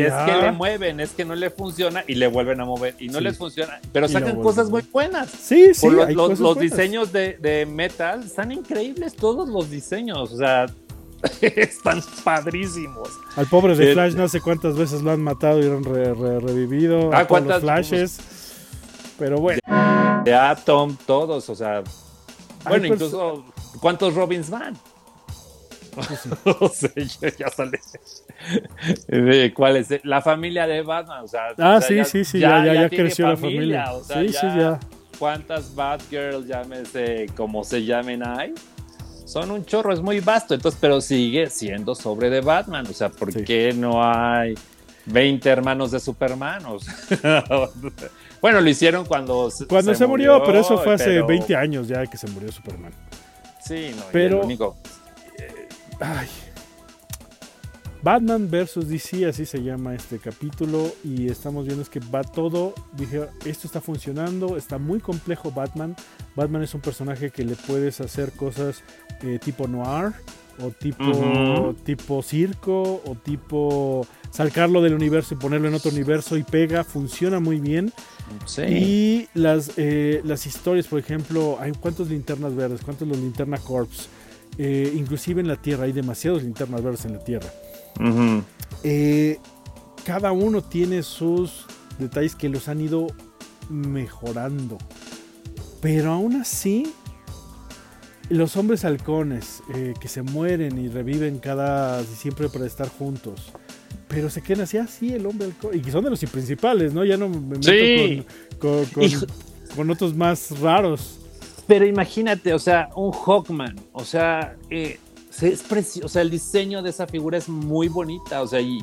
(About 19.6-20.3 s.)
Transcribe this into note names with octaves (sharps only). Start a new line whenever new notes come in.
D3 F#3 G#3 B3 F#4